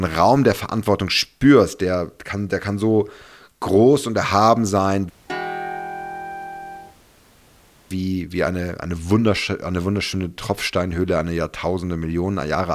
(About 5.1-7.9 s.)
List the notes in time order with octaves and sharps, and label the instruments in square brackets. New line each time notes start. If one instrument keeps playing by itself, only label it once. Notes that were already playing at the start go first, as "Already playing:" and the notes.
[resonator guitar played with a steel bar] E3 G#3 F#4 [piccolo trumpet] G5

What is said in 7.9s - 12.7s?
wie, wie eine, eine, wunderschö eine wunderschöne Tropfsteinhöhle, eine Jahrtausende, Millionen Jahre